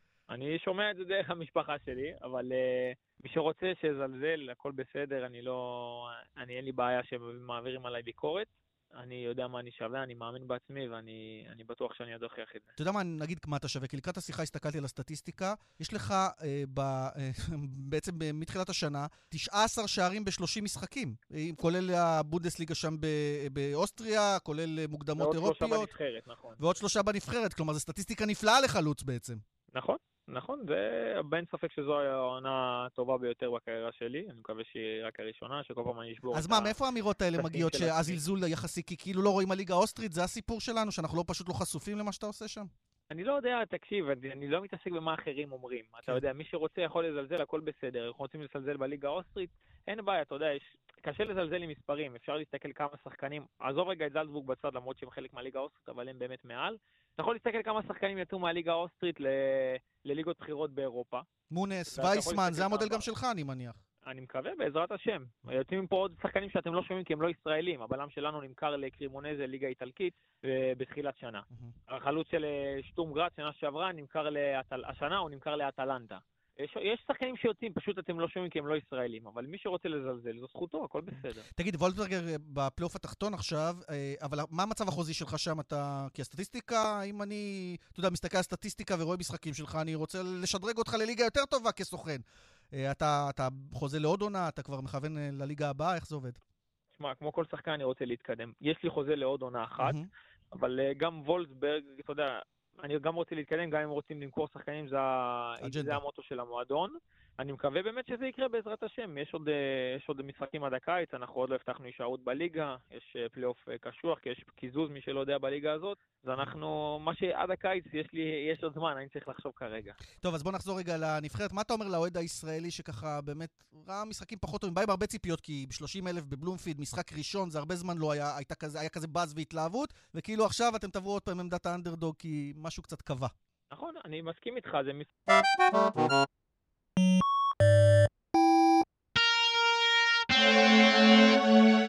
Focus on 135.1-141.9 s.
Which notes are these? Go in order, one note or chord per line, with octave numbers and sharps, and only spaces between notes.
G3 D5 E5 F5
G5 G6
F#4 G5
G3 A3
B2 D#3
C#3 F6
F#3
C#6
G#2 D5
E4 G5
A#4
A3 C4 C#5 F#5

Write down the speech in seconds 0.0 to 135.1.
אני שומע את זה דרך המשפחה שלי, אבל uh, מי שרוצה שיזלזל, הכל בסדר, אני לא... אני אין לי בעיה שמעבירים עליי ביקורת. אני יודע מה אני שווה, אני מאמין בעצמי, ואני בטוח שאני עוד אוכיח את זה. אתה יודע מה, נגיד מה אתה שווה, כי לקראת השיחה הסתכלתי על הסטטיסטיקה, יש לך אה, ב, אה, בעצם מתחילת השנה 19 שערים ב-30 משחקים, כולל הבונדסליגה שם באוסטריה, כולל מוקדמות אירופיות. ועוד שלושה בנבחרת, נכון. ועוד שלושה בנבחרת, כלומר זו סטטיסטיקה נפלאה לחלוץ בעצם. נכון. נכון, ואין ספק שזו העונה הטובה ביותר בקריירה שלי, אני מקווה שהיא רק הראשונה, שכל פעם אני אשבור אז מה, מאיפה האמירות האלה מגיעות שהזלזול יחסי, כי כאילו לא רואים הליגה האוסטרית, זה הסיפור שלנו, שאנחנו לא פשוט לא חשופים למה שאתה עושה שם? אני לא יודע, תקשיב, אני, אני לא מתעסק במה אחרים אומרים. כן. אתה יודע, מי שרוצה יכול לזלזל, הכל בסדר. אנחנו רוצים לזלזל בליגה האוסטרית, אין בעיה, אתה יודע, יש, קשה לזלזל עם מספרים, אפשר להסתכל כמה שחקנים, עזוב רגע את זלצבורג בצד, למרות שהם חלק מהליגה האוסטרית, אבל הם באמת מעל. אתה יכול להסתכל כמה שחקנים יצאו מהליגה האוסטרית ל... לליגות בכירות באירופה. מונס, וייסמן, זה המודל גם שלך, אני מניח. אני מקווה, בעזרת השם. יוצאים מפה עוד שחקנים שאתם לא שומעים כי הם לא ישראלים. הבלם שלנו נמכר לקרימונזה, ליגה איטלקית, בתחילת שנה. החלוץ של אה, שטום גראט, שנה שעברה, נמכר לאטל... השנה הוא נמכר לאטלנטה. יש, יש שחקנים שיוצאים, פשוט אתם לא שומעים כי הם לא ישראלים, אבל מי שרוצה לזלזל, זו זכותו, הכל בסדר. תגיד, וולטברגר אה, בפלייאוף התחתון עכשיו, אה, אבל מה המצב החוזי שלך שם? אתה... כי הסטטיסטיקה, אם אני, אתה יודע, מסתכל על סטטיסטיקה ורואה משחקים שלך, אני רוצה לשדרג אותך לליגה יותר טובה כסוכן. אה, אתה, אתה חוזה לעוד עונה, אתה כבר מכוון לליגה הבאה, איך זה עובד? תשמע, כמו כל שחקן אני רוצה להתקדם. יש לי חוזה לעוד עונה אחת, mm-hmm. אבל גם וולפסברג, אתה יודע, אני גם רוצה להתקדם, גם אם רוצים למכור שחקנים, זה, זה המוטו של המועדון. אני מקווה באמת שזה יקרה בעזרת השם. יש עוד, אה, יש עוד משחקים עד הקיץ, אנחנו עוד לא הבטחנו הישארות בליגה, יש אה, פלייאוף אה, קשוח, כי יש קיזוז, מי שלא יודע, בליגה הזאת. אז אנחנו, מה שעד הקיץ, יש לי, יש עוד זמן, אני צריך לחשוב כרגע. טוב, אז בוא נחזור רגע לנבחרת. מה אתה אומר לאוהד הישראלי שככה באמת ראה משחקים פחות טובים? בא עם הרבה ציפיות, כי ב-30 אלף בבלומפיד, משחק ראשון, זה הרבה זמן לא היה, כזה, היה כזה באז והתלהבות, וכאילו עכשיו אתם תבואו עוד פעם עמדת האנדרדוג, כי משהו קצת קבע. נכון, אני מסכים איתך, זה מש...